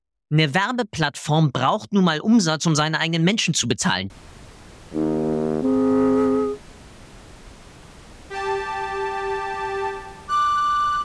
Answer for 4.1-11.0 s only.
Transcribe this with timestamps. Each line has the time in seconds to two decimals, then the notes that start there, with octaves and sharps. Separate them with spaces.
4.94 D#2 D#4
5.62 C4 G#4
8.30 G4 A5
10.29 D6 F#6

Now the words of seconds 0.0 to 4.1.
Eine Werbeplattform braucht nun mal Umsatz, um seine eigenen Menschen zu bezahlen.